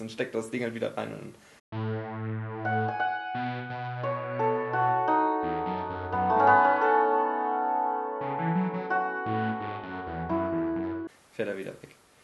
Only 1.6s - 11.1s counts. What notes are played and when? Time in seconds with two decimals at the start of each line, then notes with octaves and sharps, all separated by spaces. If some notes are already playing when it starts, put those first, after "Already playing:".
1.72 A2
2.65 F#5
2.88 G#5
3.00 F#5
3.35 B2
3.70 B2
4.03 C#5
4.39 A4
4.73 F#4
5.08 D#4
5.43 E2
5.66 F#2
5.90 F#2
6.12 F#2 B3
6.30 A3
6.36 G#2 C#4
6.47 B3
6.64 C#4
6.81 A4
8.21 C#3
8.39 E3
8.55 F#3
8.74 F#3
8.90 F#4
9.26 A2
9.60 G#2
9.83 F#2
10.07 E2
10.29 F#2 E4
10.52 E2
10.76 F#2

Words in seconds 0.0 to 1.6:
Dann steckt das Ding halt wieder rein und dann